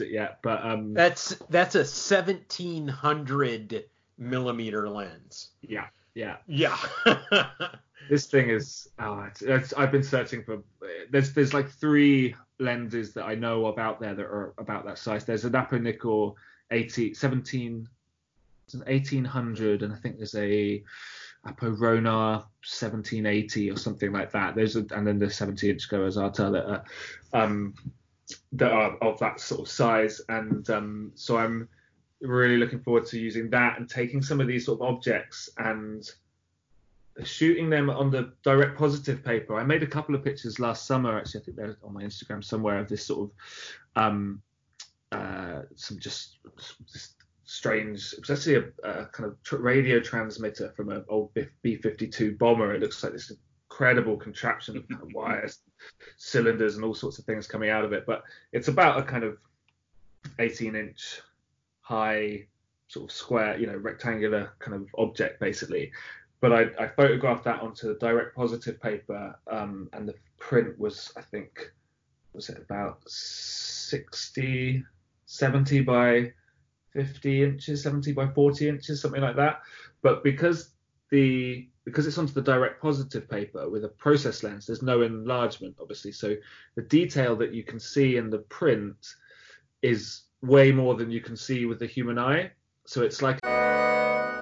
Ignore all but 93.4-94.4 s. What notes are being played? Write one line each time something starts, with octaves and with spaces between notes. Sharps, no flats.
D2 B3 D#5 F#5